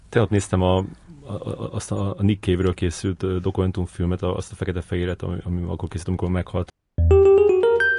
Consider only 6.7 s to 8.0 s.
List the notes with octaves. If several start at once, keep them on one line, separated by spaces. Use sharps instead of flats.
E2
G4
G4
G#4
F#4
A#4
G6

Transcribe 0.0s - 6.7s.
Te ott néztem a azt a, Nick Cave-ről készült dokumentumfilmet, azt a fekete-fehéret, ami, ami akkor készült, amikor meghalt